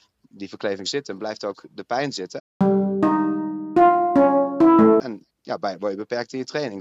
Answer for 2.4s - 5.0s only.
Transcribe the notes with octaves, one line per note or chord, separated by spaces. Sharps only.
G3
D#4
F4
C#4
E4
A3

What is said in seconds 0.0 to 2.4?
die verkleving zitten en blijft ook de pijn zitten.